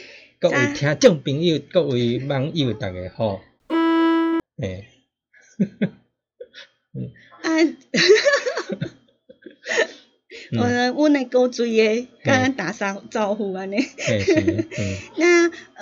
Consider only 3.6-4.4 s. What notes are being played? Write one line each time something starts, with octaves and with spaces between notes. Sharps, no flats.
E4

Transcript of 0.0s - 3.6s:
各位听众朋友，各位网友，逐个好，